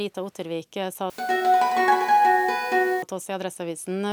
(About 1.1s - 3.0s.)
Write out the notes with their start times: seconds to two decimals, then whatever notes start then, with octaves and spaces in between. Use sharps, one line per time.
1.18 F#5
1.29 F#4 E5
1.45 F#5
1.54 B4
1.61 B5
1.71 B5
1.76 F#4 C#6
1.88 G#5
1.92 B5
2.01 B4
2.08 G#5
2.25 F#4
2.48 B4
2.72 F#4